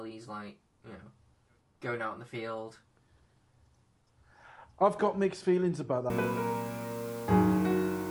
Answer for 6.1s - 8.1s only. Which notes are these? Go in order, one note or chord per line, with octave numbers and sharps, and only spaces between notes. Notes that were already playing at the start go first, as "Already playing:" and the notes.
Already playing: C2 A#2 F#3 A#3
B4
A#4
F#1 F#2 D#3 G#4
F#4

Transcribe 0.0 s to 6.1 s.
He's like you know going out in the field. I've got mixed feelings about that.